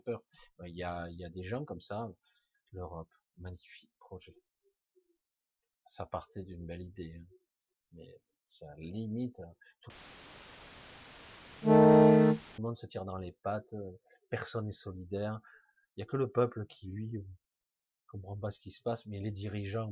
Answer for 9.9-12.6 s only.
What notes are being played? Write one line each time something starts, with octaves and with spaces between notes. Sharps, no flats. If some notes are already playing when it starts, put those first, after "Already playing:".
D#3 A3